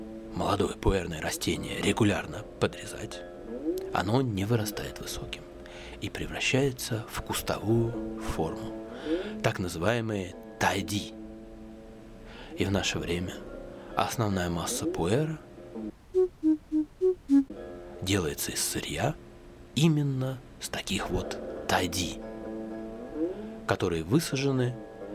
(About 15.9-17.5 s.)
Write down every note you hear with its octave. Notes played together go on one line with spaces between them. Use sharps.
F#4
D#4
D#4
F#4
C#4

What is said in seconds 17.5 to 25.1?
делается из сырья именно с таких вот тайди, которые высажены